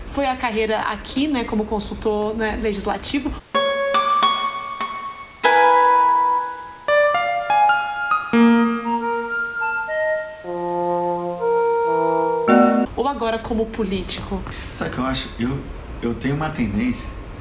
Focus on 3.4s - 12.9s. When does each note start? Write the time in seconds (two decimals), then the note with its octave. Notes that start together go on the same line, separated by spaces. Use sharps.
3.55 C#5
3.94 D6
4.22 C#6
4.80 C#6
5.43 E4 A#4 B4 G#5
6.88 D5
7.14 F5
7.50 G#5
7.69 F6
8.11 D#6
8.33 A#3
8.85 A#5
9.00 A#4
9.29 F6
9.61 A5
9.87 D#5
10.46 F3
11.40 A#4
11.87 E3
12.48 A3 B3 F#4 D5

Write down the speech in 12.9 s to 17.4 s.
Ou agora como político? Sabe o que eu acho? Eu eu tenho uma tendência,